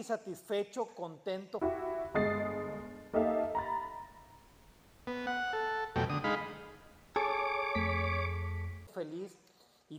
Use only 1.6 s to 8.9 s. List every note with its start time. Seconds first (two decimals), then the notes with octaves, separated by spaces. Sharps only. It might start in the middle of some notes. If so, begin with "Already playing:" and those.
1.61 E4 F#4 G4 E5
2.14 G1 G#3 D#5 D#6 A6 C7
3.13 A#3 D#4 G4 A4 E5 F5
3.55 A#5 B5 A6
5.07 B3
5.27 F#5
5.53 A4
5.96 F2 B2 F#3 A3 G5
6.09 D3 D#6
6.24 G#3 D#4 F5 B5
7.16 G#4 A4 C#5 D6
7.75 F2 A3 B6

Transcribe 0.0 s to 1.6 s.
satisfecho, contento,